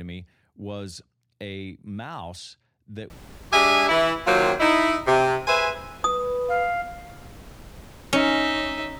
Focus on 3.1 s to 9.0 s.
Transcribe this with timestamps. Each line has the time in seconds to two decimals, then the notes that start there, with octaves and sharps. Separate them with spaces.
3.52 G#3 D4 G4 G#4 E5 G#5
3.89 E3 E4
4.26 C3 D#3 F#3 A#3 C4 F4
4.60 D#4 E4
5.07 C3
5.47 G#4 B4 C5 E5 G#5
6.04 B4 D#6
6.48 F5
8.13 C#4 D#4 E5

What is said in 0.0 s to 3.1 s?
to me was a mouse that